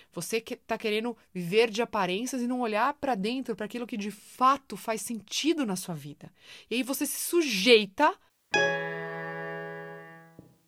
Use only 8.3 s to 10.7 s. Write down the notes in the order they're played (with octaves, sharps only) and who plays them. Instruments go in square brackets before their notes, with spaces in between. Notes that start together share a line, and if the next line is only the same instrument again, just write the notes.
[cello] E3 [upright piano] E4 G#4 C#5 [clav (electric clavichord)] G#5